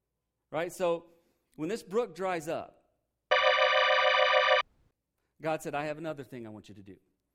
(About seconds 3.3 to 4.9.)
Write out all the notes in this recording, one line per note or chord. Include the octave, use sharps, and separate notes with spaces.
C5 D5 D#5 F#5 B5 D6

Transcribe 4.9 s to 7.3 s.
God said, I have another thing I want you to do.